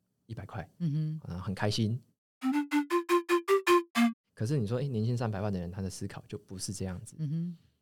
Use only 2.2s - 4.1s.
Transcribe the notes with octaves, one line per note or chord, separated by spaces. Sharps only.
C4
D4
D4
F4
F4
F4
G4
F4
A#3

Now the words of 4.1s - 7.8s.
可是你说，哎，年薪三百万的人，他的思考就不是这样子，嗯哼。